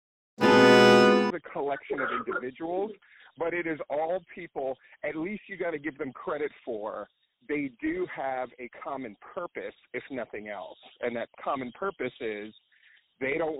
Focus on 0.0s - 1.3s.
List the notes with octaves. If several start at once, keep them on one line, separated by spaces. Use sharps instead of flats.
B2 G#3 B3 C4 F4 F#4 G#4 A5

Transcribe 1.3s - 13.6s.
a collection of individuals, but it is all people. At least you got to give them credit for. They do have a common purpose, if nothing else, and that common purpose is they don't